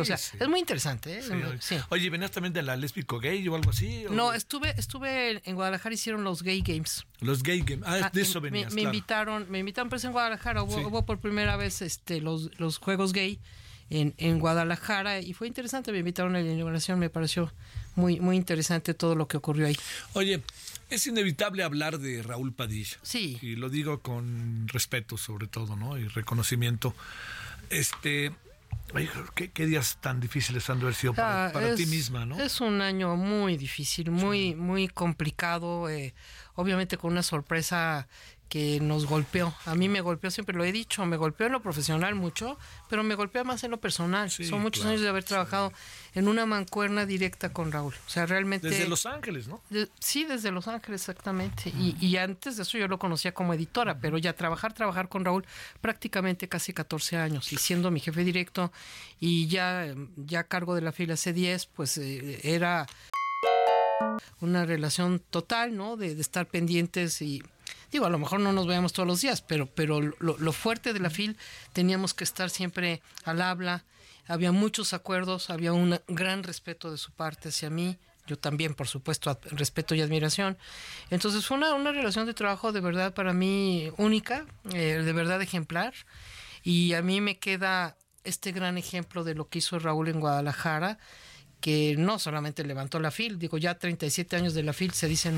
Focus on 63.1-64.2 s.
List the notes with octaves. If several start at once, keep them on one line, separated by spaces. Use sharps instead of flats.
C#6 C7
A#4 C#5 F5 F#5
C#5 E5 A5
A3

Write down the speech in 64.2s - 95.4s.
una relación total, ¿no? De, de estar pendientes y... Digo, a lo mejor no nos veíamos todos los días, pero, pero lo, lo fuerte de la FIL teníamos que estar siempre al habla, había muchos acuerdos, había un gran respeto de su parte hacia mí, yo también, por supuesto, respeto y admiración. Entonces fue una, una relación de trabajo de verdad para mí única, eh, de verdad ejemplar, y a mí me queda este gran ejemplo de lo que hizo Raúl en Guadalajara, que no solamente levantó la FIL, digo, ya 37 años de la FIL, se dicen